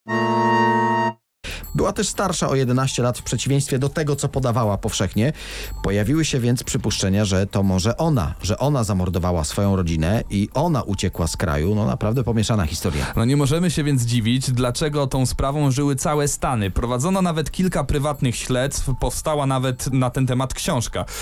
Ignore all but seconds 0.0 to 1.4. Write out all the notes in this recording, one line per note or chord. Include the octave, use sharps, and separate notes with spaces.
A#2 A3 A#5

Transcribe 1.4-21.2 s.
Była też starsza o 11 lat w przeciwieństwie do tego, co podawała powszechnie. Pojawiły się więc przypuszczenia, że to może ona, że ona zamordowała swoją rodzinę i ona uciekła z kraju. No naprawdę pomieszana historia. No nie możemy się więc dziwić, dlaczego tą sprawą żyły całe Stany. Prowadzono nawet kilka prywatnych śledztw, powstała nawet na ten temat książka.